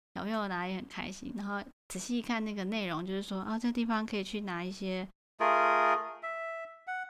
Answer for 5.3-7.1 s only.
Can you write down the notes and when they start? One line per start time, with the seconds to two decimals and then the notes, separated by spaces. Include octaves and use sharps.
5.40 A3 F4 G#4 A#4
6.23 E5
6.87 F#5